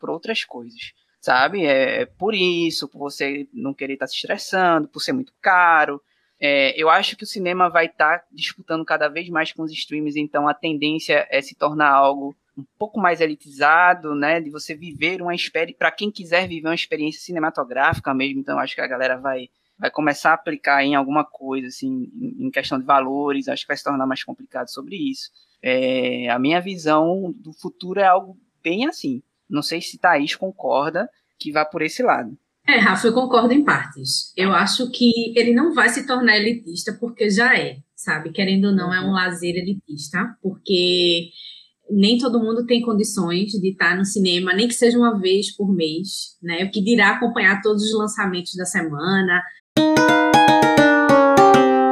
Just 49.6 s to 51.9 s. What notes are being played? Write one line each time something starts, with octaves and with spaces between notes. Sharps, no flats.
D#4
B4
F5
G#5
D#4
A#4
D4
C#4
G4
C4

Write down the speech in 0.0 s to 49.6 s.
Por outras coisas, sabe? É por isso, por você não querer estar se estressando, por ser muito caro. É, eu acho que o cinema vai estar disputando cada vez mais com os streams, então a tendência é se tornar algo um pouco mais elitizado, né, de você viver uma experiência, para quem quiser viver uma experiência cinematográfica mesmo, então acho que a galera vai vai começar a aplicar em alguma coisa, assim, em questão de valores, acho que vai se tornar mais complicado sobre isso. É, a minha visão do futuro é algo bem assim. Não sei se Thaís concorda que vá por esse lado. É, Rafa, eu concordo em partes. Eu acho que ele não vai se tornar elitista porque já é, sabe? Querendo ou não, é um lazer elitista, porque nem todo mundo tem condições de estar no cinema, nem que seja uma vez por mês, né? O que dirá acompanhar todos os lançamentos da semana,